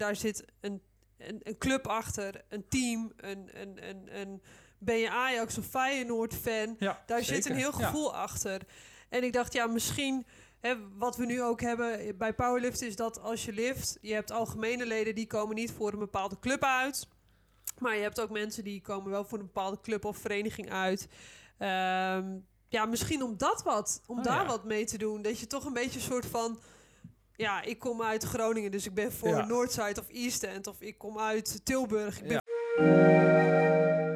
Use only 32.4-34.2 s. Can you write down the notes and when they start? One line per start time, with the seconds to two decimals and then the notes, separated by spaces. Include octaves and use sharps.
32.48 A#4
32.78 E3 F#3 C4 D#4 D#5 G5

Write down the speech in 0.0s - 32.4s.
Daar zit een, een, een club achter, een team, een, een, een, een ben je Ajax of Feyenoord fan? Ja, Daar zit een heel Ja. gevoel achter. En ik dacht, ja, misschien... Wat we nu ook hebben bij powerlift is dat als je lift... je hebt algemene leden die komen niet voor een bepaalde club uit... maar je hebt ook mensen die komen wel voor een bepaalde club of vereniging uit... Ehm, ja, misschien om dat wat, om Oh, daar ja. wat mee te doen. Dat je toch een beetje een soort van ja, ik kom uit Groningen, dus ik ben voor Ja. Noordside of East End. Of ik kom uit Tilburg, ik ben Ja.